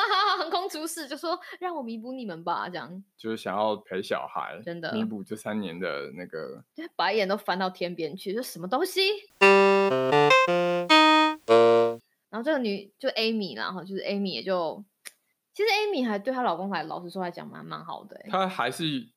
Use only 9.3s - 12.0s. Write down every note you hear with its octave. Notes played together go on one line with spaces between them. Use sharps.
G3
C3
D3
C5
F3
D#4
A#2